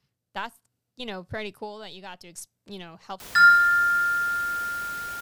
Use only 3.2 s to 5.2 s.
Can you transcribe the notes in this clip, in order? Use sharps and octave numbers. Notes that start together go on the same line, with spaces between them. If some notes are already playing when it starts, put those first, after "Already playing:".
F6 A6